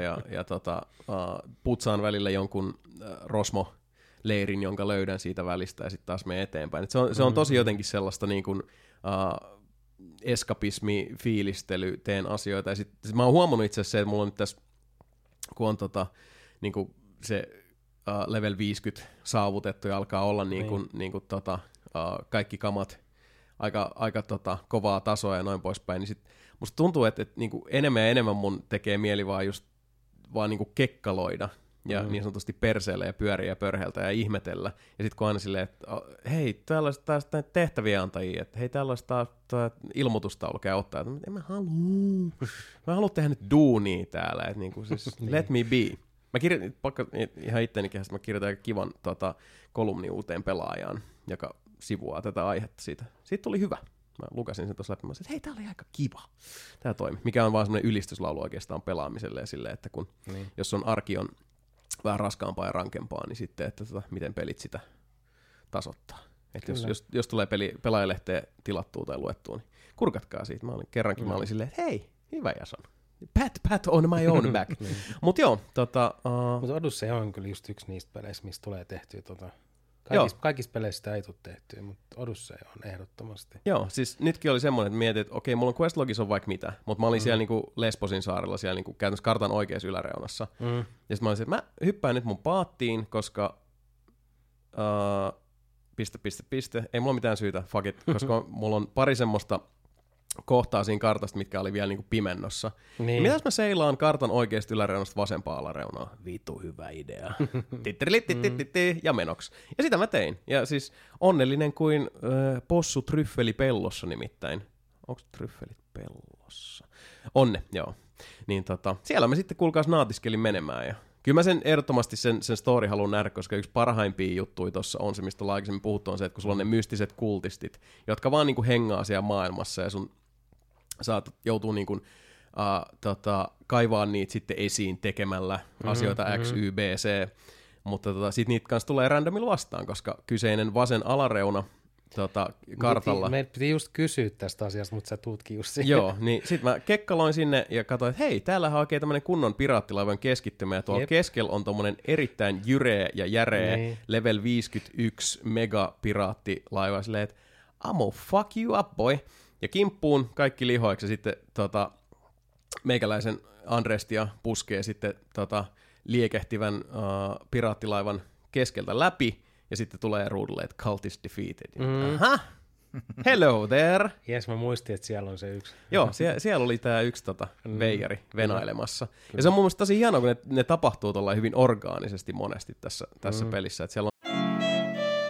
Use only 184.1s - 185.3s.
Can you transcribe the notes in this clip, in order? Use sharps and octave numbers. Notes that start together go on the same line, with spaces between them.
C#3 F#3 A3 C#4 E4 F5
E5
D5